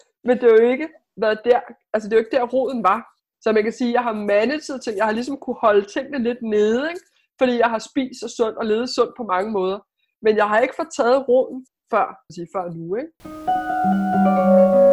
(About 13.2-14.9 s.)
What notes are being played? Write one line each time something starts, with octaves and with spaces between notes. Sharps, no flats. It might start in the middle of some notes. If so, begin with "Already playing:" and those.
D#4
F#5
D#4
F5
G3
F#5
G3 F5
D5
C#5
G3
C#5
B3